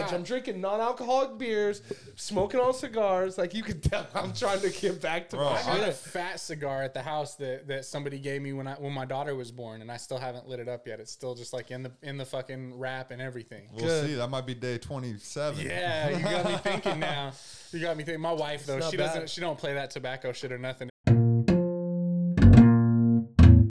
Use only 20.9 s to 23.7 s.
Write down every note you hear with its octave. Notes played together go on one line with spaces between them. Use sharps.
A#2
F3
F#1 C#2
A#2 A#3
E2 A2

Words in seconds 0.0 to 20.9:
got- I'm drinking non-alcoholic beers, smoking on cigars. Like you can tell, I'm trying to get back to Bro, my I got a fat cigar at the house that, that somebody gave me when I when my daughter was born, and I still haven't lit it up yet. It's still just like in the in the fucking wrap and everything. We'll Good. see. That might be day 27. Yeah, you got me thinking now. You got me thinking. My wife though, not she doesn't. She don't play that tobacco shit or nothing.